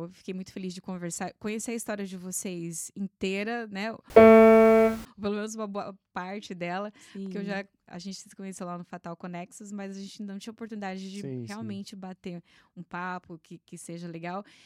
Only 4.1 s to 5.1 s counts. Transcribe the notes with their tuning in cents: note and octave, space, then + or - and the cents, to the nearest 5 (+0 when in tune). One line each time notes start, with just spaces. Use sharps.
A3 +20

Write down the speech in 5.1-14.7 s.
Pelo menos uma boa parte dela. sim. Que eu já. A gente se conheceu lá no Fatal Conexos, mas a gente não tinha oportunidade de Sim, sim. realmente bater um papo que, que seja legal.